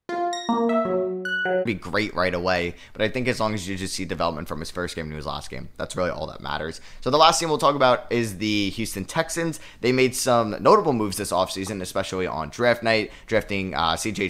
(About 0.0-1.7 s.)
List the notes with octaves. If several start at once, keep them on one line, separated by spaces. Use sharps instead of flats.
F4
A#6
A#3
E5
F#3
F#6
F#3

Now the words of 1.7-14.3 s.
to be great right away. But I think as long as you just see development from his first game to his last game, that's really all that matters. So the last team we'll talk about is the Houston Texans. They made some notable moves this offseason, especially on draft night, drafting uh, C.J.